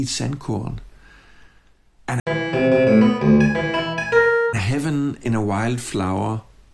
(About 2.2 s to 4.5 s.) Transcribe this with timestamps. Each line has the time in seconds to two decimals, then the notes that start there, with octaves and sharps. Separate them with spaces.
2.27 E3
2.53 C3
2.72 C3
2.87 A2
3.01 B3
3.22 D2
3.40 G#5
3.55 E3
3.74 E4
3.98 G#5
4.12 A#4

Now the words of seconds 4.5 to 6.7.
a heaven in a wild flower.